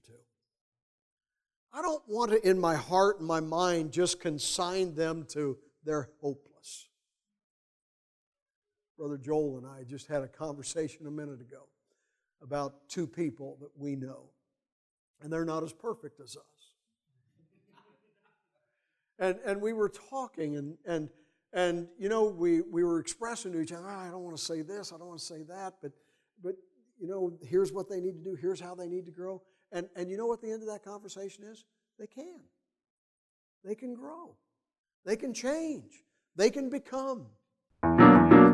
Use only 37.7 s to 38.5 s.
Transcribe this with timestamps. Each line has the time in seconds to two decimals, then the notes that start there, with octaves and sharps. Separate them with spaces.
37.83 E2
37.98 B2 F#3 A#3 D4
38.15 E2
38.31 B2 F#3 A#3 D4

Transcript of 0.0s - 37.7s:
to. I don't want to, in my heart and my mind, just consign them to they're hopeless. Brother Joel and I just had a conversation a minute ago about two people that we know, and they're not as perfect as us. And, and we were talking, and, and, and you know, we, we were expressing to each other, oh, I don't want to say this, I don't want to say that, but, but you know, here's what they need to do, here's how they need to grow. And, and you know what the end of that conversation is? They can. They can grow. They can change. They can become.